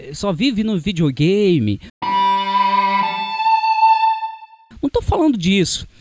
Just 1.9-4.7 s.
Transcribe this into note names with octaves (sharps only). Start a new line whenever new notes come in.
G3
A5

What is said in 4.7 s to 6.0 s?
Não estou falando disso.